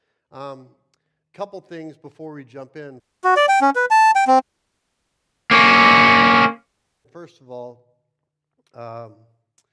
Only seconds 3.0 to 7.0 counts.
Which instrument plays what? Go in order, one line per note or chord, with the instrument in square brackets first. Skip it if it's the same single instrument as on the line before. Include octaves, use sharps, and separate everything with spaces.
[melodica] F#4
D5
G5
C#4
B4
A5
G5
C4
[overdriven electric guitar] A#3 C#4